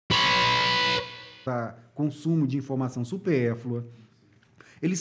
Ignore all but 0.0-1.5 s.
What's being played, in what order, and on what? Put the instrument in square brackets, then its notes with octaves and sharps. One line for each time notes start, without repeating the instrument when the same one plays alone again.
[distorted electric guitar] B4 C#5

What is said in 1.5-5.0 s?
a consumo de informação supérflua. Eles